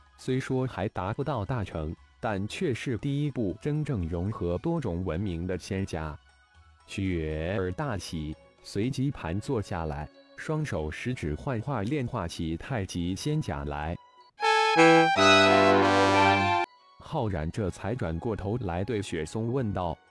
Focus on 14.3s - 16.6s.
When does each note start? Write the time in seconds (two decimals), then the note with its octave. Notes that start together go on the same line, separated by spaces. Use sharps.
14.43 A4 G#5
14.77 E3 G5
15.17 G2 E5 D#6 E6 F#6
15.48 B3 F4 F#4
15.81 G3
16.12 F4 G5 A5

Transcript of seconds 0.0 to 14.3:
虽说还达不到大成，但却是第一步真正融合多种文明的仙家。”雪儿大喜，随即盘坐下来。双手食指幻化炼化起太极仙甲来，